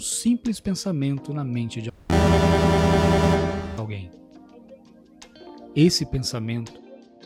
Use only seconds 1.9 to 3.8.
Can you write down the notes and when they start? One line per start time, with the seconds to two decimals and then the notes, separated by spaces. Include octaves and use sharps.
2.10 E2 G3